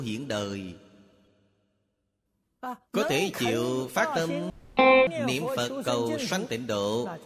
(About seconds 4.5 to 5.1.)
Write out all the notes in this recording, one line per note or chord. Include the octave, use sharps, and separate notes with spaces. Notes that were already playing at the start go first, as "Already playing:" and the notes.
C4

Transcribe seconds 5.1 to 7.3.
niệm Phật cầu sanh tịnh độ